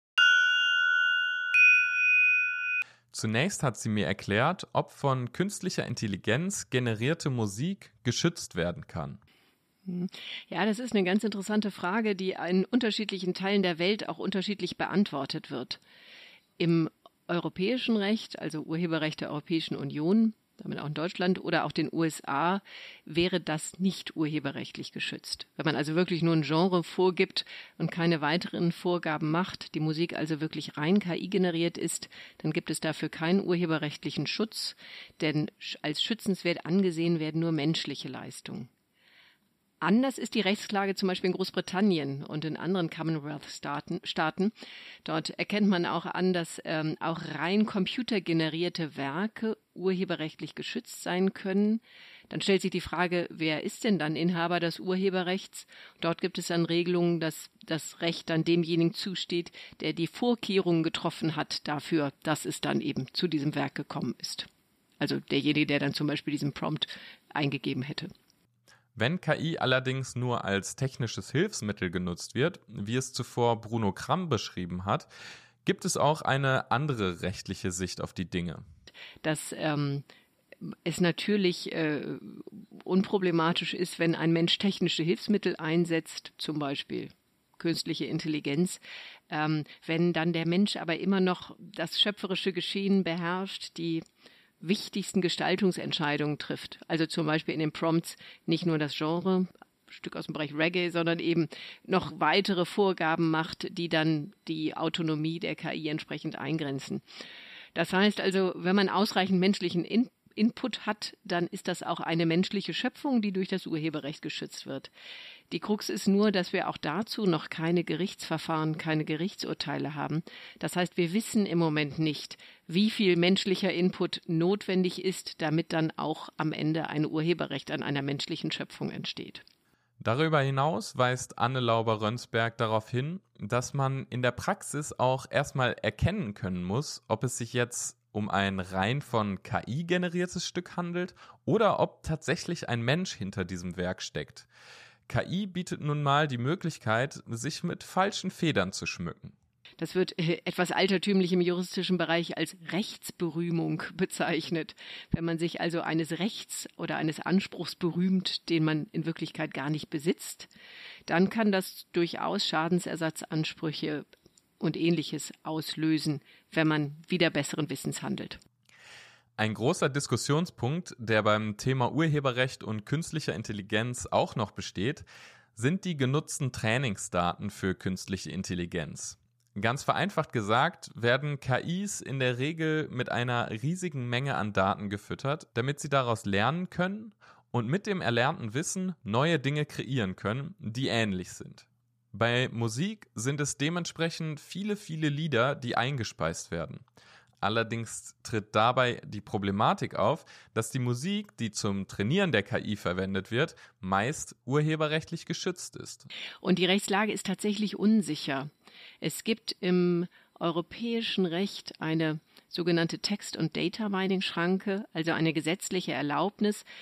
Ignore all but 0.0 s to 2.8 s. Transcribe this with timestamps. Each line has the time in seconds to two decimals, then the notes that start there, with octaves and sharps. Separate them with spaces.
0.18 F6 F#6 F7
1.54 D#7